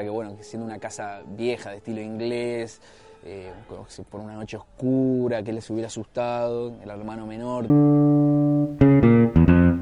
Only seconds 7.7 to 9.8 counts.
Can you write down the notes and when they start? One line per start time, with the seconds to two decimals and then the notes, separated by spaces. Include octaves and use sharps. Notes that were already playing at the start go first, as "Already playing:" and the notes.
Already playing: D3
8.81 C#3
9.03 A#2
9.36 E2
9.48 F2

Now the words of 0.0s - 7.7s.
que bueno, que siendo una casa vieja de estilo inglés, eh, por una noche oscura, que se hubiera asustado, el hermano menor